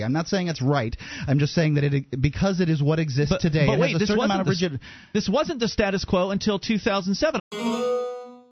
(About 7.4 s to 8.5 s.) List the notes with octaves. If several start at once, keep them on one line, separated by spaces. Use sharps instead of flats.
G#3
A#3
A3
B3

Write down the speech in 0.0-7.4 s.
I'm not saying it's right. I'm just saying that it because it is what exists But, today. but it wait, has a this wasn't amount of the, this wasn't the status quo until 2007.